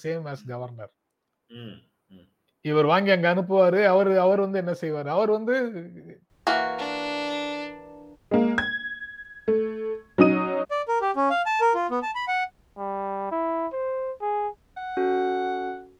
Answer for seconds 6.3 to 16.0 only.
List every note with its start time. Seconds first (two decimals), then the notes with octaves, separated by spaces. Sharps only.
6.47 E3 A#3 F#4
6.78 D4
8.31 G#3 A#3
8.58 G#6
9.48 A3
10.18 F#3 C#4 D#4 D#6 D#7
10.71 D5
10.88 A#4
11.01 G4
11.16 C#4
11.30 F5
11.46 A5
11.61 A#4
11.74 F4
11.91 B3
12.02 A5
12.15 B5
12.28 F#5
12.78 G3
13.32 E4
13.73 C5
14.21 G#4
14.77 F#5
14.97 C#4 F#4 A4